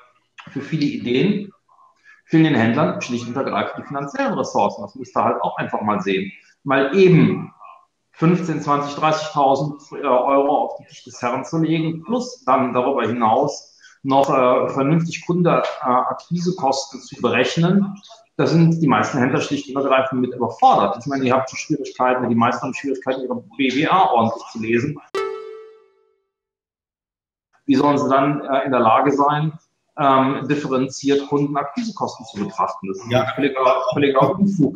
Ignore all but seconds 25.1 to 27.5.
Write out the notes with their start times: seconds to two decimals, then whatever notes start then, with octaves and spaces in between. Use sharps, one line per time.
25.15 G4 A4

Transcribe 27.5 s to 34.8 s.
Wie sollen sie dann äh, in der Lage sein, ähm, differenziert Kundenakquisekosten zu betrachten? Das ist ja. völliger, völliger Unfug.